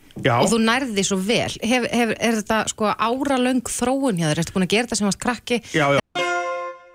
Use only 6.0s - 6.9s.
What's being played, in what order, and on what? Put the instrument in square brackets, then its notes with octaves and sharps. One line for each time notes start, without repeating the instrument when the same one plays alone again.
[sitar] F4 C5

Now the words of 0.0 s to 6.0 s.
Já. og þú nærði því svo vel hef, hef, er þetta sko áralöng þróun hjá þér, ertu búin að gera þetta sem varst krakki Já, já.